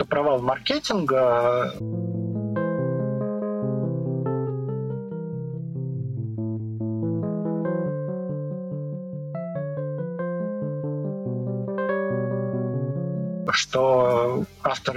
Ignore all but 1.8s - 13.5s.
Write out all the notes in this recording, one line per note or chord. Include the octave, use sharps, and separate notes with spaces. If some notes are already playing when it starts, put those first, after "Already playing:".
Already playing: A2 B4
F3
A2
G#3
E3 C5
C3
G#3
G#3
G#3
C3
E3
C3
C3 A4
C3 G#4
G3 A4
G3 A#4
E3 A#4
C3
E3
C3
A2
A2
A2
A2
A2
E3
G#3
E3
F#3 C5
D3
F#3
D3
F#3
D3
F#3
D3
F3 E5
D3 C#5
D3 C5
F3 B4
F3 C5
G#3
D3
D3
G3
B2
G3
G3
C5
G3 C#5
B2
G3
B2
C#3
F3
G#3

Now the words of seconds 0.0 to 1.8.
провал маркетинга,